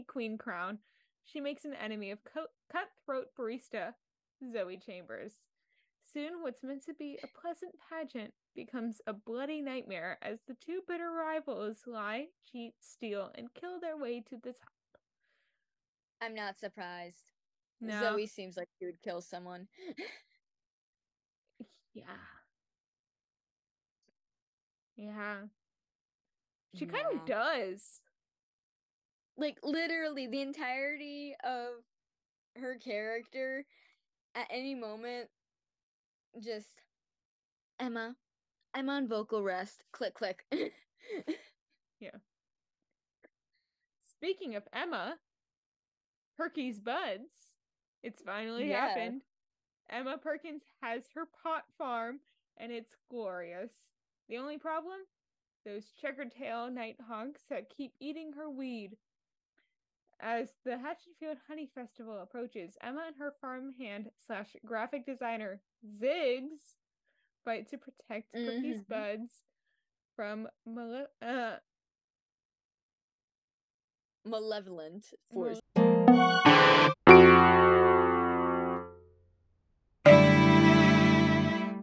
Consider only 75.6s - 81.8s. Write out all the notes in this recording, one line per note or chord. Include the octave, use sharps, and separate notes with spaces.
F3 G#3 A#3
B3 F#5 C#6 F#6
D3 E3 D4 G#4 C5 G5 D6
F2 F#4 D7
F#2 D3 G3 A3 E4 D5